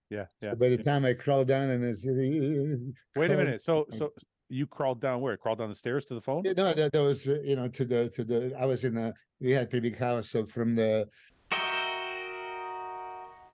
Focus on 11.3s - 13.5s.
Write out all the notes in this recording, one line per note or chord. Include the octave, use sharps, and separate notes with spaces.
F#4 A#4 D#5 E5 G5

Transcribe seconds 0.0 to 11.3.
yeah, So yeah. by the yeah. time I crawled down and it's Wait a minute. So, so you crawled down where? Crawled down the stairs to the phone? Yeah, no, that, that was uh, you know to the to the. I was in a we had pretty big house, so from the